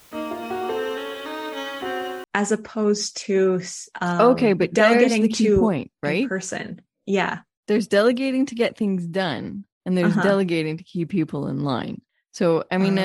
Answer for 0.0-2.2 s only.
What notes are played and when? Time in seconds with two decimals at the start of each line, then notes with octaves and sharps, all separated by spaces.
0.12 A#3 D#4
0.31 F4
0.41 A#3
0.50 F#4
0.69 C4 A4
0.97 C#4
1.26 D#4
1.55 C#4
1.82 C4 F#4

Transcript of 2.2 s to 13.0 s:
as opposed to um, okay but delegating the key to point right person yeah there's delegating to get things done and there's uh-huh. delegating to keep people in line so i mean oh.